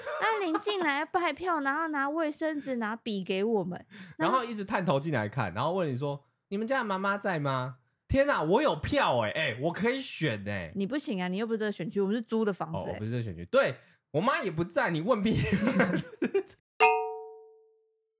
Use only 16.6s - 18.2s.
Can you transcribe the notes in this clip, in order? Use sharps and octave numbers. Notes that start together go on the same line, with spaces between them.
A4 F#5 A#5 D#7 E7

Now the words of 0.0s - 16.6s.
按铃进来拜票，然后拿卫生纸、拿笔给我们，然后一直探头进来看，然后问你说：“你们家的妈妈在吗？”天哪，我有票哎、欸、哎、欸，我可以选哎、欸，你不行啊，你又不是这个选区，我们是租的房子、不是这个选区，对，我妈也不在，你问屁。